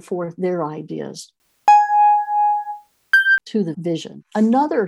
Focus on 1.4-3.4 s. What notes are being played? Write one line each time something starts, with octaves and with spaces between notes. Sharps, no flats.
G#5
G6